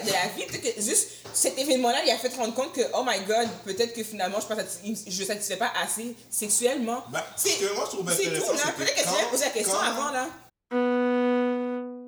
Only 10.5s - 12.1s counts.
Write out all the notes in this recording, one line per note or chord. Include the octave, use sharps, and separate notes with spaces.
B3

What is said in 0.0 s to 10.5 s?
de la vie. Peut-être que juste cet événement-là, il a fait te rendre compte que, oh my god, peut-être que finalement, je ne satisfais pas assez sexuellement. Ce C'est- que moi je trouve c'est intéressant, tout, là. c'est que Peut-être que tu quand- viens poser la question quand- avant, là.